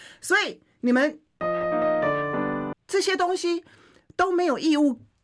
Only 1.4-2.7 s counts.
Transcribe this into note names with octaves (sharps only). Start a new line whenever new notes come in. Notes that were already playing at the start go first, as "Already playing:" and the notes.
F3 D#5
D#5
A#3 D#4
D#5
D3 D5
G3 B3 D4